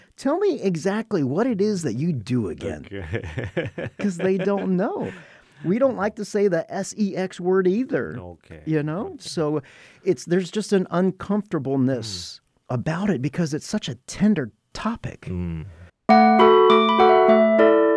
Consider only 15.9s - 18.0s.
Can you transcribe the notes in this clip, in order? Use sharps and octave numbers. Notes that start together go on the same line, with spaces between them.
A3 F#5
F#4 A4 B5
A3 D6
B5
F#4 A4 F#5
E5
A3 E5
E4 A4 D5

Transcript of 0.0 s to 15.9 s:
tell me exactly what it is that you do again," because they don't know. We don't like to say the sex word either. Okay. You know, so it's there's just an uncomfortableness hmm. about it because it's such a tender topic, hmm.